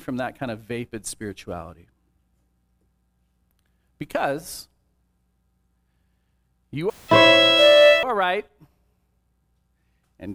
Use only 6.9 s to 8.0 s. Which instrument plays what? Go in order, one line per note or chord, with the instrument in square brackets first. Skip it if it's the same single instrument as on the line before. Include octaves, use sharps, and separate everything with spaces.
[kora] E4 C5 C#5 [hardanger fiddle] E5
[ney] D5